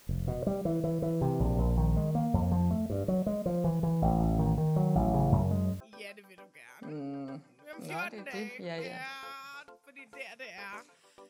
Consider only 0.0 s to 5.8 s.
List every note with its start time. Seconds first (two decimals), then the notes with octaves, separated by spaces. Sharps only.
0.09 F1
0.28 B2
0.47 G3
0.65 E3
0.84 E3
1.02 E3
1.21 C3
1.40 A#1
1.58 A#1
1.77 D#3
1.97 G#3
2.15 A#3
2.34 F2
2.52 F3
2.71 A3
2.90 G2
3.08 F#3
3.26 G#3
3.46 F3
3.64 E3
3.83 E3
4.02 A1
4.20 A1
4.39 D#3
4.58 D#3
4.76 F#3
4.95 A1
5.14 C#3
5.32 F#2
5.51 G#3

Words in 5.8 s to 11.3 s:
Ja, det vil du gerne. Mm. Om Nå, 14 det er det. dage. Ja, ja. ja. fordi der det er.